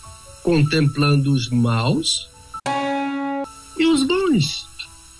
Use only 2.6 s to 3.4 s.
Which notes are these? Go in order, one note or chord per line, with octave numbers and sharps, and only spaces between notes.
C#4